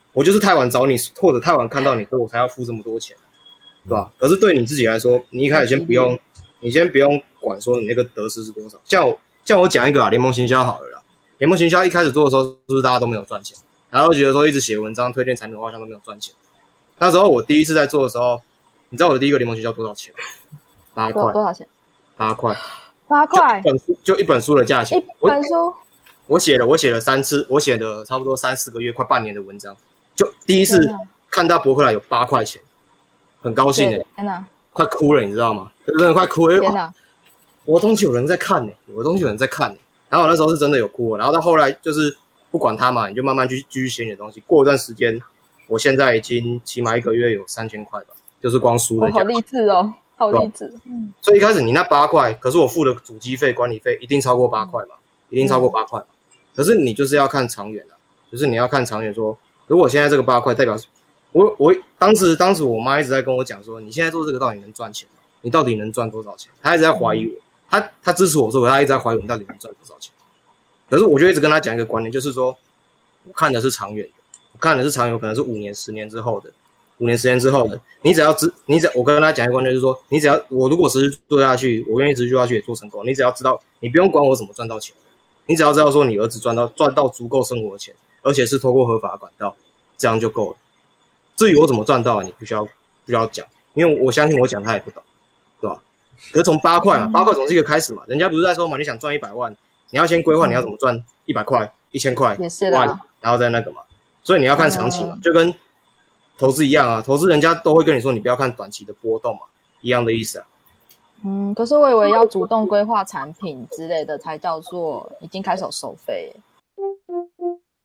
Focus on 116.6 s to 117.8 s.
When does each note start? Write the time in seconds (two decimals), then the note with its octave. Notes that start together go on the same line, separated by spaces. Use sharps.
116.79 G4
117.10 F4
117.41 F4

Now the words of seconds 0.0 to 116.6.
我就是太晚找你，或者太晚看到你，所以我才要付这么多钱，对吧？可是对你自己来说，你一开始先不用，你先不用管说你那个得失是多少。像我像我讲一个啊，联盟行销好了啦，联盟行销一开始做的时候，是不是大家都没有赚钱？然后觉得说一直写文章推荐产品好像都没有赚钱。那时候我第一次在做的时候，你知道我的第一个联盟学校多少钱？八块。多少钱？八块。八块。本书就一本书的价钱。一本书。我写了，我写了三次，我写的差不多三四个月，快半年的文章，就第一次看到博客来有八块钱，很高兴哎，天哪，快哭了，你知道吗？真的快哭了，天哪，我东西有人在看呢，我东西有人在看呢，然后我那时候是真的有哭，然后到后来就是不管他嘛，你就慢慢去继续写你的东西，过一段时间，我现在已经起码一个月有三千块吧，就是光输的好励志哦，好励志，嗯，所以一开始你那八块，可是我付的主机费、管理费一定超过八块嘛，一定超过八块。可是你就是要看长远的，就是你要看长远。说如果现在这个八块代表，我我当时当时我妈一直在跟我讲说，你现在做这个到底能赚钱吗？你到底能赚多少钱？她一直在怀疑我，她她支持我做，她一直在怀疑我到底能赚多少钱。可是我就一直跟她讲一个观念，就是说我看的是长远的，我看的是长远，可能是五年、十年之后的，五年、时间之后的。你只要知，你只我跟他讲一个观念，就是说你只要我如果持续做下去，我愿意持续做下去也做成功。你只要知道，你不用管我怎么赚到钱。你只要知道说你儿子赚到赚到足够生活的钱，而且是透过合法管道，这样就够了。至于我怎么赚到，你不需要不需要讲，因为我相信我讲他也不懂，对吧？可是从八块嘛，八块总是一个开始嘛。人家不是在说嘛，你想赚一百万，你要先规划你要怎么赚一百块、一千块、万，然后再那个嘛。所以你要看长期嘛，就跟投资一样啊。投资人家都会跟你说，你不要看短期的波动嘛，一样的意思啊。嗯，可是我以为要主动规划产品之类的才叫做已经开始收费。